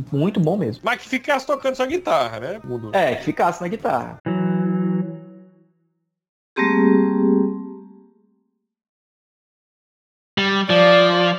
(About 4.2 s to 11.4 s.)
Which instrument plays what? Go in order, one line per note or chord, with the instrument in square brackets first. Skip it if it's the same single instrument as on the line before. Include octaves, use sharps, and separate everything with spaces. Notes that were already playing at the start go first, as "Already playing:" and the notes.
[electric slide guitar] E3 F#3
[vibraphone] G3 A3 A#3 C4 G4 G#4
[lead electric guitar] G3
[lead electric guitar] F3 [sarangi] D5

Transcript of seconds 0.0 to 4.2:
Muito bom mesmo. Mas que ficasse tocando sua guitarra, né? Mundo. É, que ficasse na guitarra.